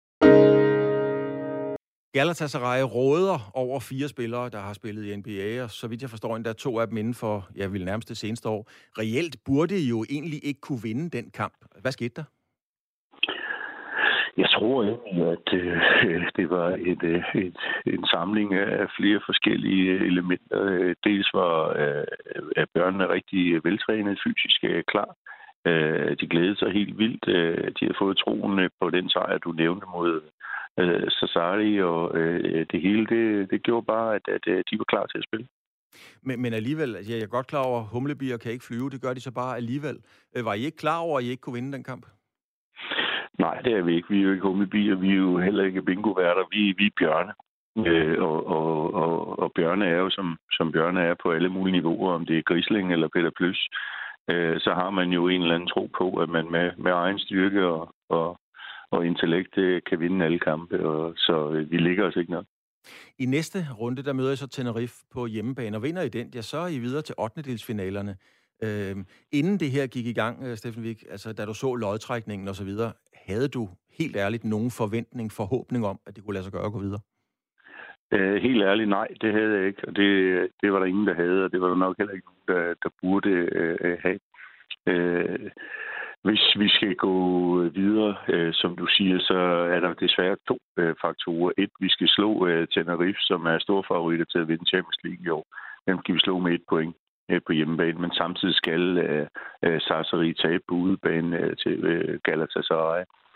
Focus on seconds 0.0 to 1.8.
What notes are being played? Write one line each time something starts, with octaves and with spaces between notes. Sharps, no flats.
C#3 G#3 D#4 A#4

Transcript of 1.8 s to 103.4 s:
Galatasaray råder over fire spillere, der har spillet i NBA, og så vidt jeg forstår endda to af dem inden for, jeg vil nærmest det seneste år. Reelt burde I jo egentlig ikke kunne vinde den kamp. Hvad skete der? Jeg tror egentlig, at øh, det var et, øh, et, en samling af flere forskellige øh, elementer. Øh, dels var øh, at børnene rigtig veltrænet, fysisk øh, klar. Øh, de glædede sig helt vildt. Øh, de har fået troen på den sejr, du nævnte mod øh, Sassari, og øh, det hele, det, det gjorde bare, at, at, at de var klar til at spille. Men, men alligevel, ja, jeg er godt klar over, at humlebier kan ikke flyve, det gør de så bare alligevel. Øh, var I ikke klar over, at I ikke kunne vinde den kamp? Nej, det er vi ikke. Vi er jo ikke humlebier, vi er jo heller ikke bingo-værter, vi, vi er bjørne. Øh, og, og, og, og bjørne er jo, som, som bjørne er på alle mulige niveauer, om det er Grisling eller Peter Plys, øh, så har man jo en eller anden tro på, at man med, med egen styrke og, og, og intellekt det kan vinde alle kampe, og så øh, vi ligger os ikke nok. I næste runde, der møder I så Tenerife på hjemmebane, og vinder I den, ja, så er I videre til 8. delsfinalerne. Øh, inden det her gik i gang, øh, Steffen Wik, altså da du så lodtrækningen osv., havde du helt ærligt nogen forventning, forhåbning om, at det kunne lade sig gøre at gå videre? Øh, helt ærligt, nej, det havde jeg ikke, og det, det var der ingen, der havde, og det var der nok heller ikke nogen, der, der burde øh, have. Øh, hvis vi skal gå videre, øh, som du siger, så er der desværre to øh, faktorer. Et, vi skal slå øh, Tenerife, som er stor favorit til at vinde Champions League i år. Dem skal vi slå med et point øh, på hjemmebane, men samtidig skal øh, øh, Sassari tabe på udebane øh, til øh, Galatasaray.